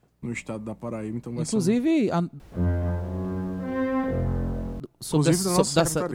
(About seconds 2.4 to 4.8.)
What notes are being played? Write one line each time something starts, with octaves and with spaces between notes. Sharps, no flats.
F2
F#2
C4
F1